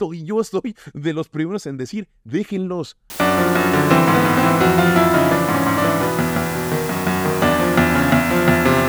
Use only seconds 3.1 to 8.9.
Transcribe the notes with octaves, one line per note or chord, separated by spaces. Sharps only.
F#2 D4
F3
F#2
D3
E3 C4
G#2
B3
G#2
C4
E3
F2 F#4
F3 F4
F2 E4
C#3 D#4
E3 D4
G#2
C#4
G#2
D4
E3
B2 B3
E2
E2
B2
D#3
F#2
F#2
D#3
E2 D4
F3
E2
C#3
E2
F3
E2
C3